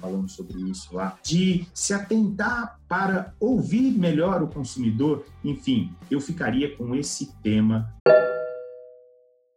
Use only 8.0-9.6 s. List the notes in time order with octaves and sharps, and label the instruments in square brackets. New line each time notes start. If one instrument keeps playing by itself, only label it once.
[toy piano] B4 D#5